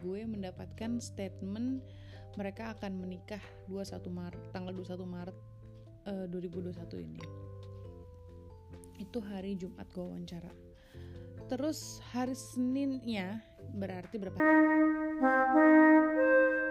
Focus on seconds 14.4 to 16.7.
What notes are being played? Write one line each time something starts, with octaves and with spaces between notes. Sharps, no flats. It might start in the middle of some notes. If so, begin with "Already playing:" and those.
Already playing: D#4
C4
D#4
C5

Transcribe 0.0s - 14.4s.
gue mendapatkan statement Mereka akan menikah 21 Maret, tanggal 21 Maret uh, 2021 ini. Itu hari Jumat gue wawancara. Terus hari Seninnya Berarti berapa